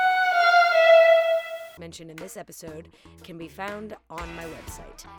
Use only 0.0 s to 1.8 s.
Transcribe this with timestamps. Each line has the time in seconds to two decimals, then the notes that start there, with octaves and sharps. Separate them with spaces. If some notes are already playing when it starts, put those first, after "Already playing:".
Already playing: F#5
0.34 F5
0.74 E5